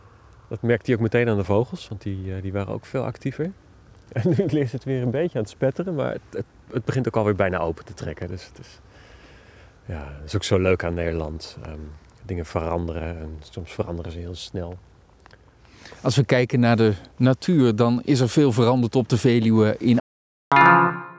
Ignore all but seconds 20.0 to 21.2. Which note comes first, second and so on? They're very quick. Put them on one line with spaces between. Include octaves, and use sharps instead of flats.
C#3 F4 E3 F3